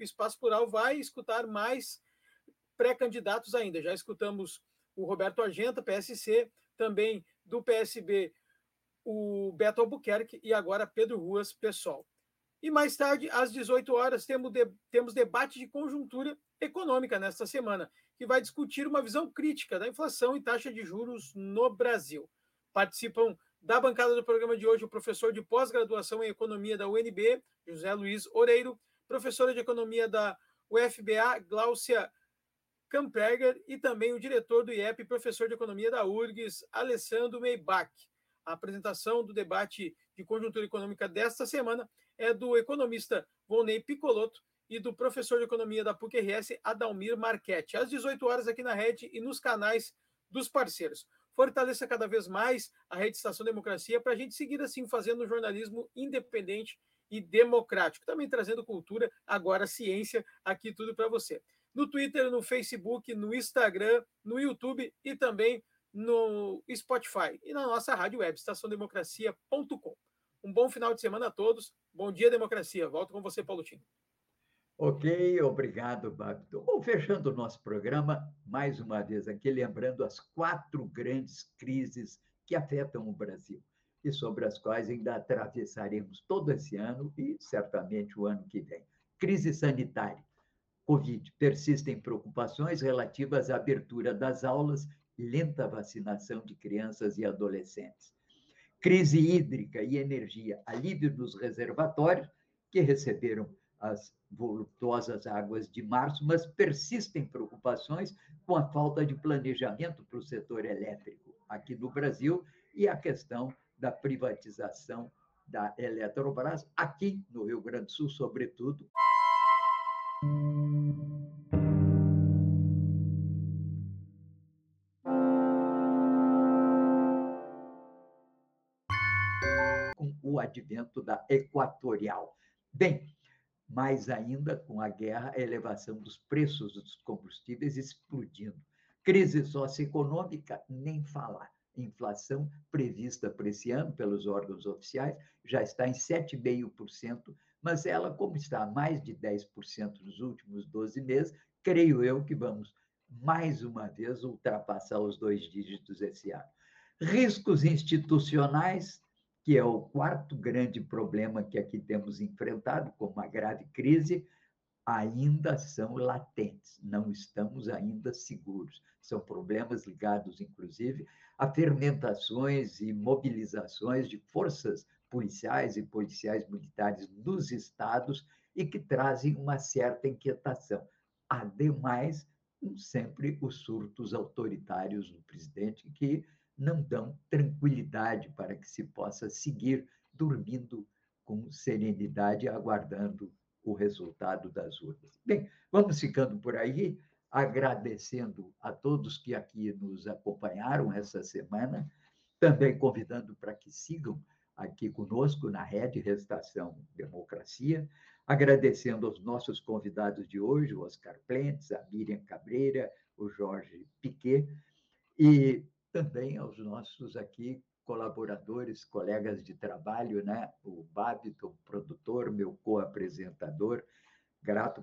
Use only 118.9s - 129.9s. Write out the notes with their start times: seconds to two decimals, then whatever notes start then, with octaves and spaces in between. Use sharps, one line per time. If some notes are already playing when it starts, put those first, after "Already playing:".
118.95 E5 B5 C6
120.22 D3
121.53 G2 D#3
125.06 D3 E3 F3 C4
128.90 G2 C6 C#6 F#6 A6 C7 C#7
129.42 D#1 C4 G4 C#5 G6 C7
129.58 A5